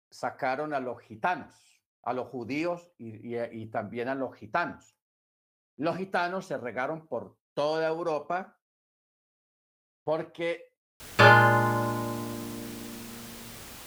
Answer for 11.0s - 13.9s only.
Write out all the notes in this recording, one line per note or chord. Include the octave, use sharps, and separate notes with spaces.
A#2 G#3 D4 F4